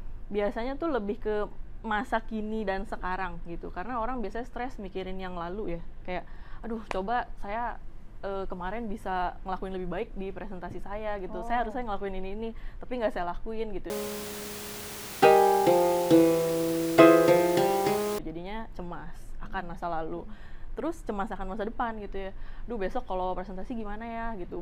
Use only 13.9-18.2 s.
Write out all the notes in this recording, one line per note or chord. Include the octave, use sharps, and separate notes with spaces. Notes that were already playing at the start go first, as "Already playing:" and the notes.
Already playing: G#3 C#5
G3 G4 A#4 D#5 G#5
F3
E3
E3 F4 G#4 C5 E5
F3
G3
G#3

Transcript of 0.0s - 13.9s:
biasanya tuh lebih ke masa kini dan sekarang gitu. Karena orang biasanya stres mikirin yang lalu ya. Kayak aduh coba saya uh, kemarin bisa ngelakuin lebih baik di presentasi saya gitu. Oh. Saya harusnya ngelakuin ini ini, tapi nggak saya lakuin gitu.